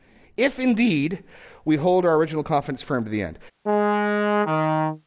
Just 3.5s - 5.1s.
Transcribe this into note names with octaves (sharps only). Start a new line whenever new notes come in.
G#3
D#3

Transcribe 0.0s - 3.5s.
If indeed we hold our original confidence firm to the end.